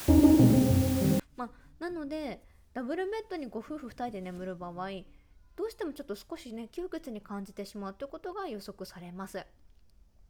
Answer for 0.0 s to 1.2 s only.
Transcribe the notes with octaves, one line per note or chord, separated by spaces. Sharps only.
E2 C#4 D#4
D4
C#4 D#4
B2 G#3 C4
C4
F#2
D#3 G3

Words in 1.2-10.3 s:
まあなのでダブルベッドにご夫婦2人で眠る場合 どうしてもちょっと少しね窮屈に感じてしまうということが予測されます。